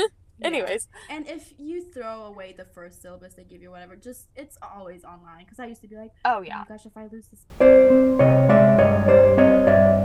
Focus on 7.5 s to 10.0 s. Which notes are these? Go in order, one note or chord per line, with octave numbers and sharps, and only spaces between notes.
C4 C5 D5
C4
C3 C#5 D#5
G#3 D5 E5
G2 C#5 D#5
G3 C5 D5
C4 C#5 D#5
G2 D5 E5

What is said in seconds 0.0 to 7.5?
Yeah. anyways, And if you throw away the first syllabus they give you, whatever, just it's always online. Because I used to be like, oh oh yeah, my gosh, if I lose this